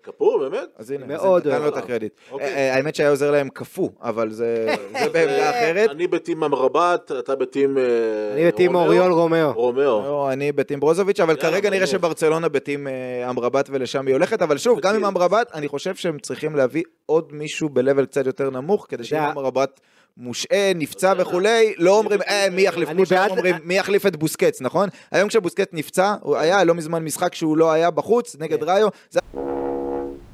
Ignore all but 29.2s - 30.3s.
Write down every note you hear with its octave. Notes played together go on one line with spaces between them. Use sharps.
C#2